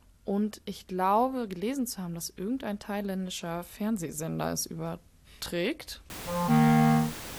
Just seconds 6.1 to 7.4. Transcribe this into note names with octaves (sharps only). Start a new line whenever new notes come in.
F3
D#3 A#3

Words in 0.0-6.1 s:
Und ich glaube, gelesen zu haben, dass irgendein thailändischer Fernsehsender es überträgt.